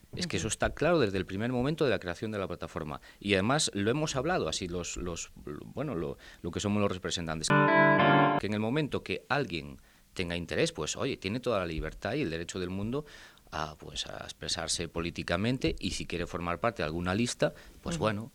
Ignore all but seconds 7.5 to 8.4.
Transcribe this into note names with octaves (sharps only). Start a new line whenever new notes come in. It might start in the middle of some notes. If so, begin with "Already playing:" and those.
Already playing: D3 G3 D4
E4
D3 G3 A#3 C#4 F4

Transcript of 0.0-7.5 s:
Es que eso está claro desde el primer momento de la creación de la plataforma. Y además lo hemos hablado así los, los bueno, lo, lo que somos los representantes,